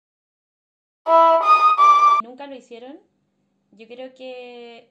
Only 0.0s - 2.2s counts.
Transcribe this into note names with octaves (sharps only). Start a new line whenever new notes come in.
E4
D#6
D6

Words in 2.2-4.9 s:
nunca lo hicieron, yo creo que